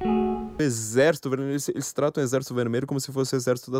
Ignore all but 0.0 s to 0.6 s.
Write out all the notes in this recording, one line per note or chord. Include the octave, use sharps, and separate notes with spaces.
A3 F#4 G#4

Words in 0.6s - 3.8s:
Exército Vermelho, eles, eles, tratam o Exército Vermelho como se fosse o Exército da